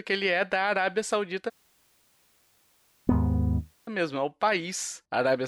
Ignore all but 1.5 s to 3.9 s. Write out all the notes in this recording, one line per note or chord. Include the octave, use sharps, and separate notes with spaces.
D#2 G#2 B3